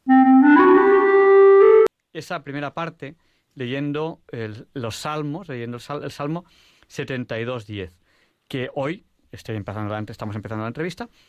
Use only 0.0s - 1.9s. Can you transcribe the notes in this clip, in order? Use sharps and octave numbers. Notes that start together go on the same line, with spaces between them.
C4
C4
D4
E4
F#4
G4
G4
A4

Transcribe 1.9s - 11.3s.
esa primera parte leyendo los salmos, leyendo el, el salmo 72.10, que hoy estoy empezando estamos empezando la entrevista,